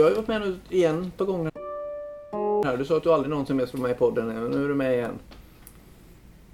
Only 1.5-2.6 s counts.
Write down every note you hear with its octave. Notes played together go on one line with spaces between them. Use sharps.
D5
G#3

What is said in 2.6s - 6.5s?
här. Du sa att du aldrig någonsin mer skulle vara med i podden. men Nu är du med igen.